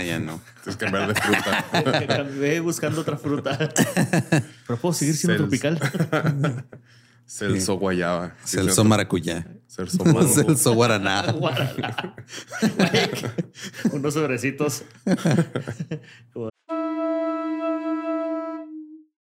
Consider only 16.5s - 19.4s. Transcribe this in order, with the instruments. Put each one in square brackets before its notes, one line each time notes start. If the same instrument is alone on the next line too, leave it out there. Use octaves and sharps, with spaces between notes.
[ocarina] D#4 [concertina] E4 [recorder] E5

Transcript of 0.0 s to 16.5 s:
ya no. Tienes que cambiar de fruta. Ve buscando otra fruta. Pero puedo seguir siendo tropical. Celso Guayaba. Celso. Maracuyá. Celso. Celso Guaraná. Güey, Unos sobrecitos como